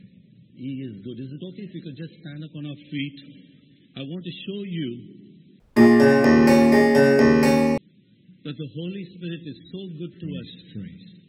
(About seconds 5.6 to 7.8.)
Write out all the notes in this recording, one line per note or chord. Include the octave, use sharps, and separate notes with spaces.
A#2 G#3
C#3
D#2
C#4
G#3
C#3
D#2
C#4